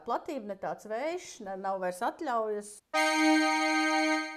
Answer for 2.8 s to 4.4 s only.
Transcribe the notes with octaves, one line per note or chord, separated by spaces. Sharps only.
D#4 G5 C7 C#7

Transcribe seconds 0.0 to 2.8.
platība, ne tāds vējš, ne, nav vairs atļaujas.